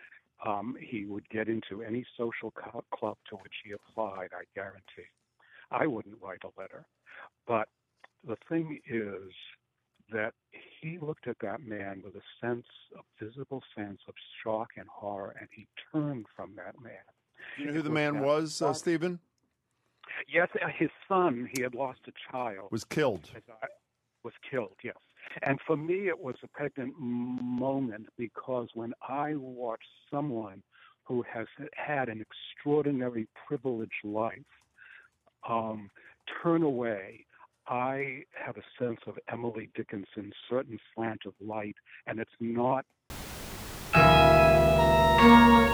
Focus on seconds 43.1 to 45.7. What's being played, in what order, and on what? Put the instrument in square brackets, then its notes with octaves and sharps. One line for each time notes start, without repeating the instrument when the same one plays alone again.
[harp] D#1 C#2 [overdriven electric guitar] E5 [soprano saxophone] G#5
[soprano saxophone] A#5
[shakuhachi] A#3 [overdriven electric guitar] C#5